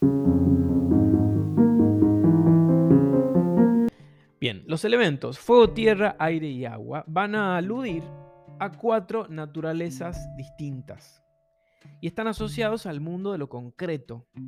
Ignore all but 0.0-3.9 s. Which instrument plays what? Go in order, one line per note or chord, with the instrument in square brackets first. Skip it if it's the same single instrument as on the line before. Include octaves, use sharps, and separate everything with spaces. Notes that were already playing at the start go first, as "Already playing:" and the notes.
[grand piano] C#3
F2
C#3
F2
G#2
G#2
D#3
A#3
G#2
G#2
E3
E3
C4
C#3
C4
F3
A#3